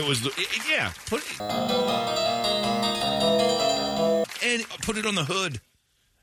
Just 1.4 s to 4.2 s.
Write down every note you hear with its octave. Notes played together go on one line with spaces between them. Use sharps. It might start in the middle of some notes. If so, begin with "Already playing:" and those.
Already playing: G#2
A#1 G#4
G3 B4
A#2 D#5
D#4
E5
A#2
G#3 A#5
A#2 B5
D#4 A#5
G#5
C#2 A#5
E3 A#5
A#3 G#5
G5
C#3 E5
G5
C#2
E3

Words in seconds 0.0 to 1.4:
it was, the, it- yeah, put